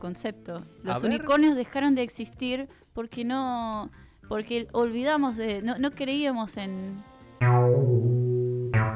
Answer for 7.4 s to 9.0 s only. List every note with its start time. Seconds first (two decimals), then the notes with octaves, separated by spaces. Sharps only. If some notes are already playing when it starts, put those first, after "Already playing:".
7.41 B2
7.73 C#3
7.83 B2
7.94 A2
8.03 B2
8.74 A2